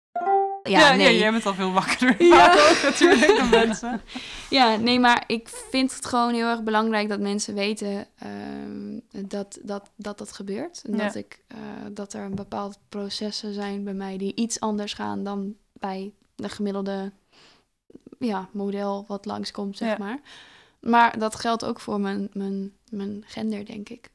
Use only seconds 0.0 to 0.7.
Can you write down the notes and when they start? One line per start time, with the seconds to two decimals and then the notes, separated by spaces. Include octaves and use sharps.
0.15 F5
0.21 F4
0.26 G4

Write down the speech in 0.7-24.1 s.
Ja, Ja, nee. jij bent al veel wakkerder. Ja. Ook natuurlijk dan mensen. Ja, nee, maar ik vind het gewoon heel erg belangrijk dat mensen weten ehm, dat, dat, dat dat gebeurt. En dat, ik, eh, dat er bepaalde processen zijn bij mij die iets anders gaan dan bij de gemiddelde ja, model wat langskomt, zeg Ja. maar. Maar dat geldt ook voor mijn, mijn, mijn gender, denk ik.